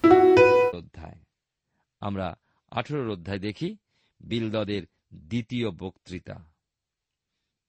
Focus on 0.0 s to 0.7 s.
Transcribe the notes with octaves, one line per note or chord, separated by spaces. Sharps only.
E4
F#4
B4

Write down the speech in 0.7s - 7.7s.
অধ্যায়। আমরা আঠেরোর অধ্যায় দেখি বিলদদের দ্বিতীয় বক্তৃতা।